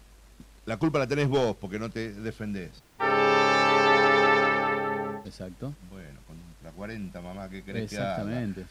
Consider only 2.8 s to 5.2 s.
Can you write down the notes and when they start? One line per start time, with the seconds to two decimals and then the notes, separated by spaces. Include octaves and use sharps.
3.01 G#2 C#3 G4 A4 A5